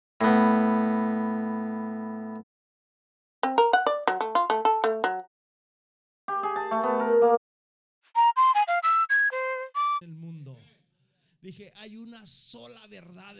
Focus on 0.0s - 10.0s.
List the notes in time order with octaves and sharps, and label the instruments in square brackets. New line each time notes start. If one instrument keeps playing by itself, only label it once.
[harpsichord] A2 B3
[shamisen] C4
A#4
F#5
D5
F#3
A3
F4
A3
A4
A3
F#3
[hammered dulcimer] G4
G#4
A5
A3
B3
A#4
A#3
[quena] A#5
C6
G#5
F5
E6
G#6
C5
D6